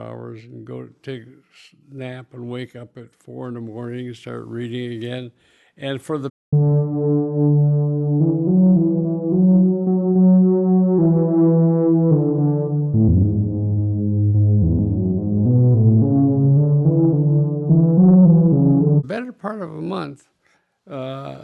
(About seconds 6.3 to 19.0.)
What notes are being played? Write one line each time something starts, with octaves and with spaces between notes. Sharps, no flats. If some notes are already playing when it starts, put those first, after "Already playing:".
D3
E3
F#3
E3
E3
F#3
F#3
F#3
E3
D3
D3
A2
E2
F#2
G#2
G#2
E2
G#2
F#2
G#2
B2
A2
C#3
D3
E3
D3
E3
F#3
E3
C#3
D3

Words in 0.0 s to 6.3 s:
hours and go take a nap and wake up at four in the morning and start reading again. And for the